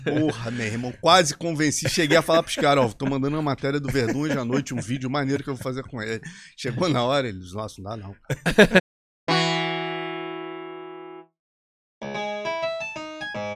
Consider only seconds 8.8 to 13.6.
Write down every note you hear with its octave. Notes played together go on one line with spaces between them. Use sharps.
E3 F#4
C#2
G#3
E4
E5
A5
D#4
G#5
G#2